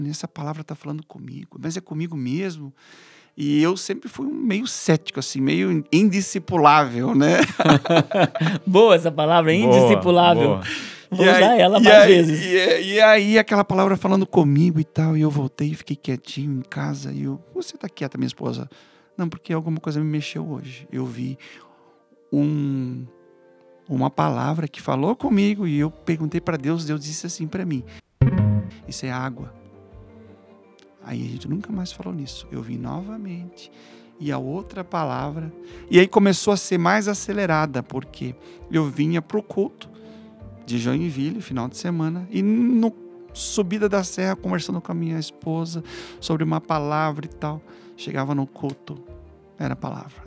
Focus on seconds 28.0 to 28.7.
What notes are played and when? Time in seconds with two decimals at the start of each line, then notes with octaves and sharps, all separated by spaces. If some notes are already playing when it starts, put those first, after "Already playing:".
28.21 C3
28.27 A#3
28.32 F#3
28.37 G#2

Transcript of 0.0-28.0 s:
Né? Essa palavra está falando comigo. Mas é comigo mesmo? E eu sempre fui um meio cético, assim, meio indiscipulável, né? boa essa palavra, indiscipulável. Boa, boa. Vou e usar aí, ela mais aí, vezes. E, e, aí, aquela palavra falando comigo e tal, e eu voltei, fiquei quietinho em casa, e eu, você tá quieta, minha esposa? Não, porque alguma coisa me mexeu hoje. Eu vi um, uma palavra que falou comigo, e eu perguntei para Deus, Deus disse assim para mim: